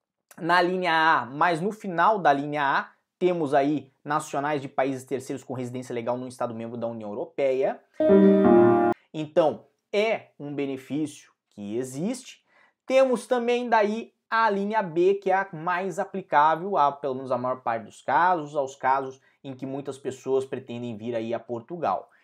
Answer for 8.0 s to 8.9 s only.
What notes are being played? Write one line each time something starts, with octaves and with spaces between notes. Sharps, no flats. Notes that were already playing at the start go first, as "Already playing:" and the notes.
Already playing: D#4
G3
A#2